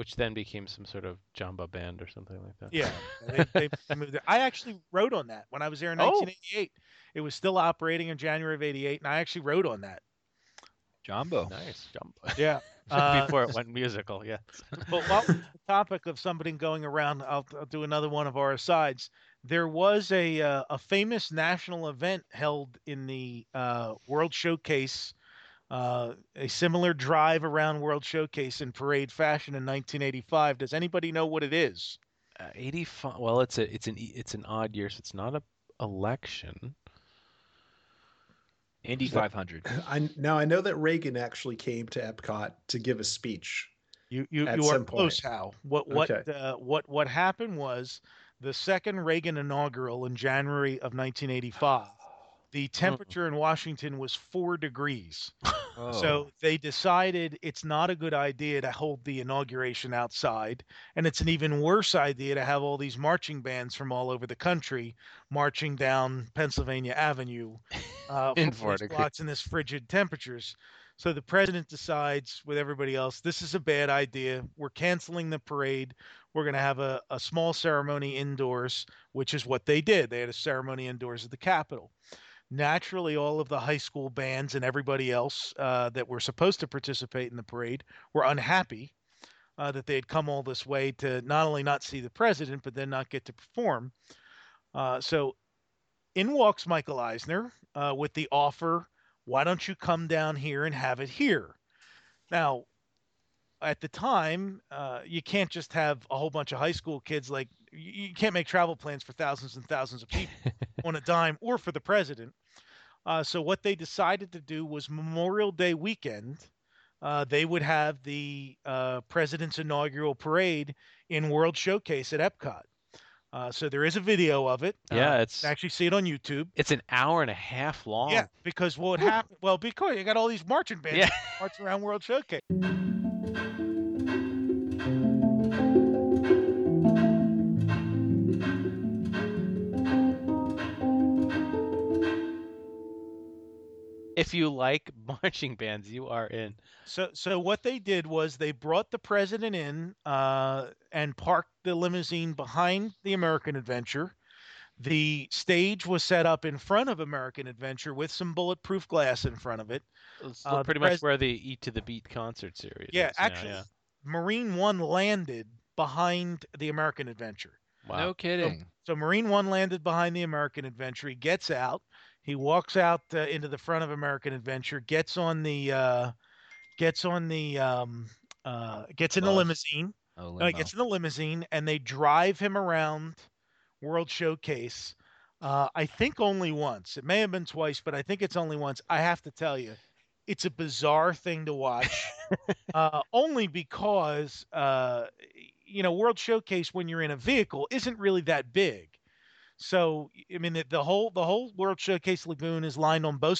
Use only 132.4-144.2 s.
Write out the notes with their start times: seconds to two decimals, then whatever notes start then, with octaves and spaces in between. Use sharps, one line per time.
132.50 F#3
132.69 F#3
132.87 A3
133.04 A3
133.23 A4
133.40 A4
133.58 E4
133.77 E4
133.95 C4
134.13 F#4
134.31 C4
134.49 F#4
134.67 D#4
134.85 C3
135.03 A3
135.22 A3
135.39 A4
135.58 C4
135.75 F#4
135.94 C4
136.11 F#4
136.30 F#4
136.47 F#4
136.65 E3
136.84 A3
137.03 A3
137.20 A3
137.39 E3
137.56 A2
137.75 A2
137.92 C4
138.10 F#3
138.28 F#4
138.46 C#4
138.65 F#4
138.83 A3
139.00 F#3
139.19 G#4
139.37 F#3
139.55 G#4
139.73 C4
139.91 C4
140.09 C4
140.28 D#4
140.46 D#4
140.64 D#4
140.81 C4
141.00 D#4
141.17 D#4
141.35 D#4
141.53 A4
141.72 A4
141.90 E4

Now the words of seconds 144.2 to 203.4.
If you like marching bands, you are in. So, so what they did was they brought the president in uh, and parked the limousine behind the American Adventure. The stage was set up in front of American Adventure with some bulletproof glass in front of it. It's Uh, pretty much pres- where the Eat to the Beat concert series. Yeah, is. actually, yeah. Marine One landed behind the American Adventure. Wow. No kidding. So Marine One landed behind the American Adventure. He gets out. He walks out uh, into the front of American Adventure. Gets on the uh, gets on the um, uh, gets in the limousine. Oh, No, he gets in the limousine and they drive him around World Showcase. Uh, I think only once. It may have been twice, but I think it's only once. I have to tell you, it's a bizarre thing to watch. uh, only because uh, you know World Showcase when you're in a vehicle isn't really that big. So I mean the, the whole the whole World Showcase lagoon is lined on both